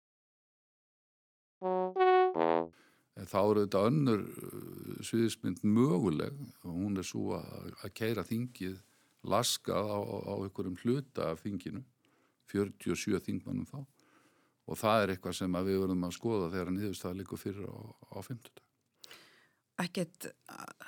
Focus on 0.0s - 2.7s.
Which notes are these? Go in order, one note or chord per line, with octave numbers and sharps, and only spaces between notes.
F#3
F#4
E2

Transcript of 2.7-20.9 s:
þá eru þetta önnur sviðismynd möguleg. Og hún er svo að, að keira þingið laskað á, á einhverjum hluta af þinginu 47 þingmannum þá. Og það er eitthvað sem við verðum að skoða þegar niðurstaða líka fyrir á, á 50. Ekkert,